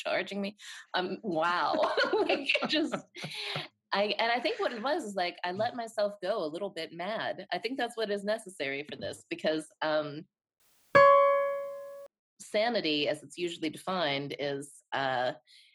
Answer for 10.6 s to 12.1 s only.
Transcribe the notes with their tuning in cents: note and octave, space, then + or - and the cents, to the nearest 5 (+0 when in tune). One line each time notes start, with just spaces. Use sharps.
C#5 +20 C6 +0